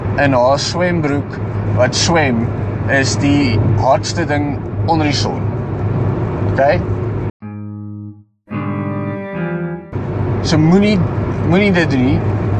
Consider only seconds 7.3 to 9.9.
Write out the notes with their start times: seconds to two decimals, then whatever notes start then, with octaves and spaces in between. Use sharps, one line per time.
7.42 G#2
8.51 G#2 B2 D3 G3
9.33 E2 E3 F3